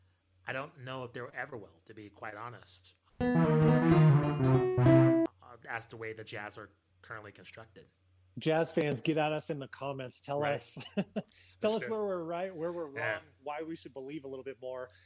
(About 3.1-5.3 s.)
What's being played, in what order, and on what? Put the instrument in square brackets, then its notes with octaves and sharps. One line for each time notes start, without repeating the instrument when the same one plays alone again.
[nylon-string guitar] B3
[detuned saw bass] E3
[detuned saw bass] D#3 [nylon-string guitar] A#3
[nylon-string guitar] A#3
B3
[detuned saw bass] E3
[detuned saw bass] D#3 [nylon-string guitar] F4
[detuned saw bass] C#3
D3
[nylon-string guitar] F4
[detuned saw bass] C3 [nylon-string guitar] F4
[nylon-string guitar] F#4
[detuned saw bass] B2
[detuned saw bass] C3 [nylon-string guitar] E4